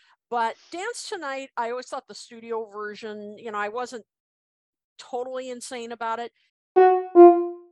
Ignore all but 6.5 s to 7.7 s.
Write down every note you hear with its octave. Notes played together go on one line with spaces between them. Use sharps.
F#4
F4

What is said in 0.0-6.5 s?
but dance tonight. I always thought the studio version. You know, I wasn't totally insane about it.